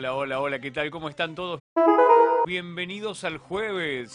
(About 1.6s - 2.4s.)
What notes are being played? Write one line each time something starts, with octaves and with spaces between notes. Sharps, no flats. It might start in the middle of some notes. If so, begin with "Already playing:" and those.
E4
G#4
B4
A#4